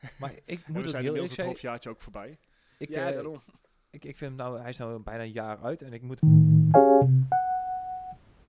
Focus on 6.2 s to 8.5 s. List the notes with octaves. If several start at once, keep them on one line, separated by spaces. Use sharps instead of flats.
A2 D#3
C#4 G4 G#4 C#5 F5 G#5
C3
F#5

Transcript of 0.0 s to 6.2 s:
Maar ik En moet zijn heel inmiddels eerlijk het zeggen, halfjaartje ook voorbij. ik, ja, eh, daarom. ik, ik vind hem nou, hij is nou bijna een jaar uit en ik moet